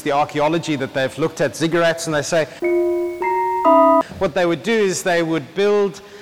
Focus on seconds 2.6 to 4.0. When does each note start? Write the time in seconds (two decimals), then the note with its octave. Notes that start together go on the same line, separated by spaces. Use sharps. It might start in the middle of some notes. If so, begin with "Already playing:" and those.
2.62 F4 D#5 C#7
3.21 F#4 A#5 C7
3.65 C#4 D#4 E5 B5 D#6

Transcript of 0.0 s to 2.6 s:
the archaeology that they've looked at ziggurats, and they say